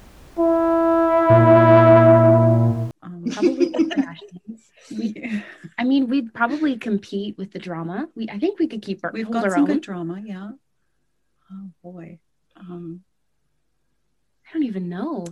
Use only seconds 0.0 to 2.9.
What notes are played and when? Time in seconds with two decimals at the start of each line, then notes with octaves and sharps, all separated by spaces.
0.39 E4
1.30 A#2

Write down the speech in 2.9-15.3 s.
Um, probably the Kardashians. We, yeah. I mean, we'd probably compete with the drama. We, I think we could keep our We've hold got our some own. good drama, yeah. Oh boy. Um, I don't even know.